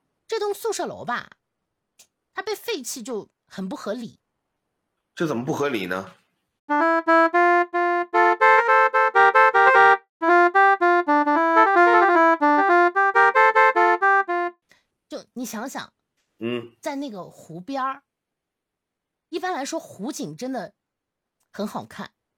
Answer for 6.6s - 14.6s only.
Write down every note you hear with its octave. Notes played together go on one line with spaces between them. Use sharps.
D4
E4
E4
F4
F4
F4 A4
A4 C5
A#4
A4 C5
A4 C5
G4 A#4
A4 C5
G4 A#4
C5
G4 A#4
E4
F4
G4
F4
D4
D4
E4
A4
G4
F4
A#4
A4
G4
F4
E4
D4
G4
F4
G4
G4 A#4
A4 C5
A4 C5
F4 A4
G4
F4